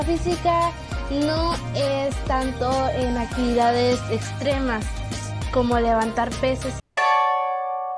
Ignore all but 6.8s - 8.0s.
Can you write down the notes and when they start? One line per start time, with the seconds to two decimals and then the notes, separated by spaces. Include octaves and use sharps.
6.97 C#5 D5 F#5 A5